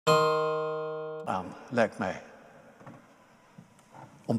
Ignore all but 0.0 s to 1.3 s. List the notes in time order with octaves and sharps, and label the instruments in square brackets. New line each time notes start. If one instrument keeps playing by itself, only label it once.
[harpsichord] D#3 D#5 C6